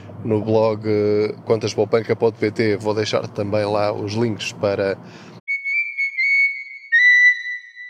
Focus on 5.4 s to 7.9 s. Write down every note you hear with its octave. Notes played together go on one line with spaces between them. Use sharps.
C#7
C#7
D7
C#7
C7
C#7
A#6
B6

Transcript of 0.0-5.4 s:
no blog uh, contaspoupanca.pt vou deixar também lá os links para